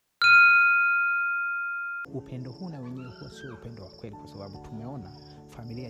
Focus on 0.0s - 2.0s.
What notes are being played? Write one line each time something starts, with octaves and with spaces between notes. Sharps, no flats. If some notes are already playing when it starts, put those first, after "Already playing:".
F6 D#7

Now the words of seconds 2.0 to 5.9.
upendo huu na wenyewe huwa sio upendo wa kweli kwa sababu tumeona familia